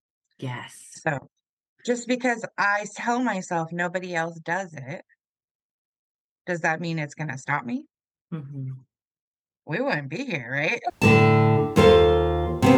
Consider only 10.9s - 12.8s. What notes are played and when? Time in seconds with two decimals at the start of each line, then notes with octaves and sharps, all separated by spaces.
11.02 A2 D3 A5
11.76 D#2 F4 A4 C5
12.62 C3 B3 C4